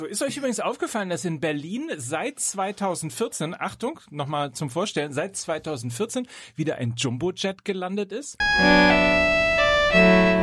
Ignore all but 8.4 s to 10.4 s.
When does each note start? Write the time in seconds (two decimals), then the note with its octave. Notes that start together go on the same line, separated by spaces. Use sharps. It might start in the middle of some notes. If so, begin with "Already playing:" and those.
Already playing: G#5
8.56 F#3 B3 D4
8.90 E5
9.58 D5
9.92 F#3 A3 E4 E5